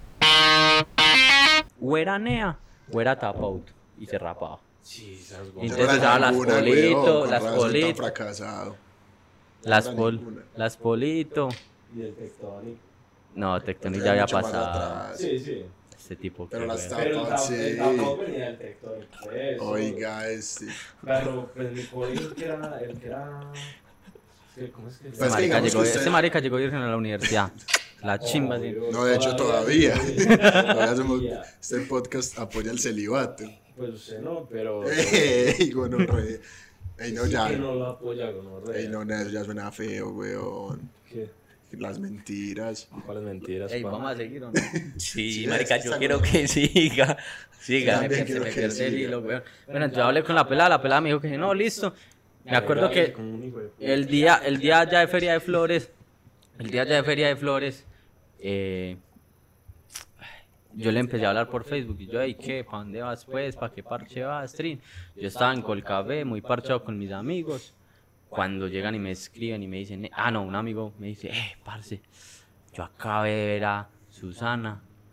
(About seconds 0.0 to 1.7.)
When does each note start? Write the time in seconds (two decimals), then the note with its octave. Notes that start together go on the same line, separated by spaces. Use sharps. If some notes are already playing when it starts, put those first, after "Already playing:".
0.23 D#3
0.99 D#3
1.14 C4
1.29 C#4
1.45 D#4